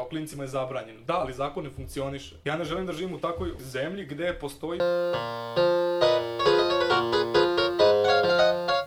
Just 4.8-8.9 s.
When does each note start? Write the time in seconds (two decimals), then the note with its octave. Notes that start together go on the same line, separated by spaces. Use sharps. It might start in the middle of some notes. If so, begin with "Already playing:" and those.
Already playing: F3
5.13 A#2
5.57 F3
6.01 A#2 B4 D#5
6.39 C#5
6.45 F3 G#4 B4
6.59 D#5
6.70 C#5
6.81 B4
6.90 A#2 F#4 A#4
7.13 G#4 B4
7.34 F3 G#4 B4
7.58 A#4 C#5
7.79 G#2 B4 D#5
8.04 F#5
8.08 C#5 F5
8.23 F3
8.29 F5
8.39 D#5 F#5
8.68 C#5 F5